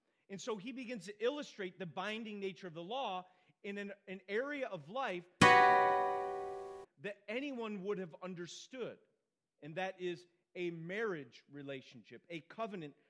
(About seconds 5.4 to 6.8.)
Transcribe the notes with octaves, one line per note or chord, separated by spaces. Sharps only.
F#4 G4 B4 C#5 D#5 F#5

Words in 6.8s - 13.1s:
that anyone would have understood, and that is a marriage relationship, a covenant